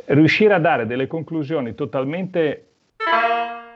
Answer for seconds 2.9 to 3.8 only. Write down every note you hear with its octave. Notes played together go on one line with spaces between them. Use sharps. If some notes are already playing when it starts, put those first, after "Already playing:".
A4
E4
A#3